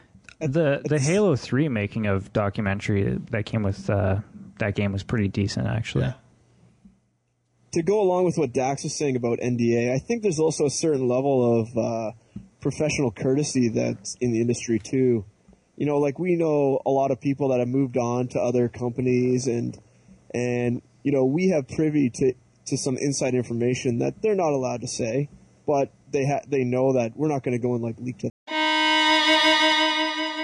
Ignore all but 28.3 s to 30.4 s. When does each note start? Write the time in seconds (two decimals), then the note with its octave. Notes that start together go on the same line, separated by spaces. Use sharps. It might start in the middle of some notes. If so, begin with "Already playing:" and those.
28.51 D#4 B5